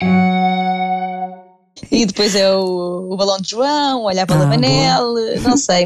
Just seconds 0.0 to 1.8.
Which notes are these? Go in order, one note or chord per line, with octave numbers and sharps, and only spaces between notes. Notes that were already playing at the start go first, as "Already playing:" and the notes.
F#3 F#5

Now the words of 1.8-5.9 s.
E depois é o, o Balão de João, Olhar para Ah, a Manel, não sei.